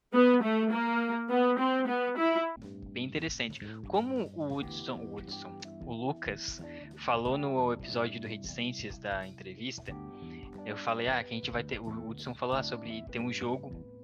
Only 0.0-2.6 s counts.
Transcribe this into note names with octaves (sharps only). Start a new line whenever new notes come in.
B3
A3
A#3
B3
C4
B3
E4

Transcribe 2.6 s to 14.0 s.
bem interessante. Como o Hudson, o Hudson, o Lucas falou no episódio do Reticências da entrevista, eu falei, ah, que a gente vai ter. O Hudson falou ah, sobre ter um jogo.